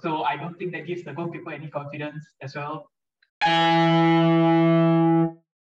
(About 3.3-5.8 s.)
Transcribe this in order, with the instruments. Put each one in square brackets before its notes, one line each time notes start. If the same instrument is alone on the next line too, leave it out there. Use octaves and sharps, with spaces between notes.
[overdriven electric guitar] E3 G#5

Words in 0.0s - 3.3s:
so I don't think that gives the goalkeeper any confidence as well.